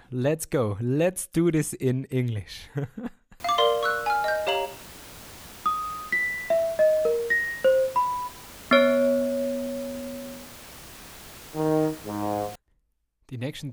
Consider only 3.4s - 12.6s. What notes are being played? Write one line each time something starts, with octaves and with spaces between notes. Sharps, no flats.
F5 D6
A#4 D5 F5 C6
C#6 E6 F#6
G#5 F6
D#5 G6
G4 C#5 F5 A#5 F#7
D#6
B6
E5
D#5
A#4
A#6
C5
B5
B3 C#5
D#3
G#2